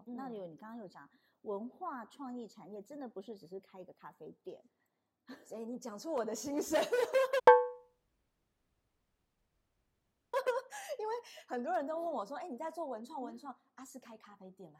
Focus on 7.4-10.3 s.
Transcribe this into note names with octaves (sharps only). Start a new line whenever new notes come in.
B4 A5 C#6 G6